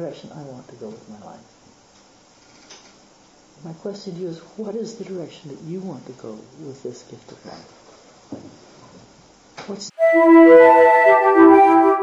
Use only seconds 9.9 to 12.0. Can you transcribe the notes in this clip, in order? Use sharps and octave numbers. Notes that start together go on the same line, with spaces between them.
E5
E4
E5
B4
A5
E5
A5
G4
G4
E4
G5
E4
G4